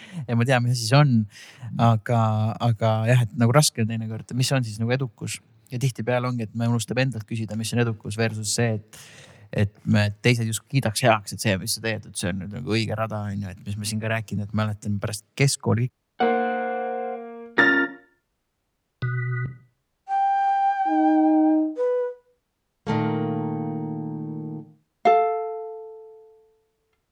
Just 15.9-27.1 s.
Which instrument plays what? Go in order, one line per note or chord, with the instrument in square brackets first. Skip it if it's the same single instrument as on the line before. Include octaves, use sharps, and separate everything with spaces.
[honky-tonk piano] A#3 [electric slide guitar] C5 F#5
[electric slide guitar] C#4 F4 A#4 [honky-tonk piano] F6 A6 A#6
[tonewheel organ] B2
[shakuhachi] G5
[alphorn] D#4
[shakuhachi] B4
[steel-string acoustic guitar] A#2 D#3 A3 A#3
[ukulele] A4 F5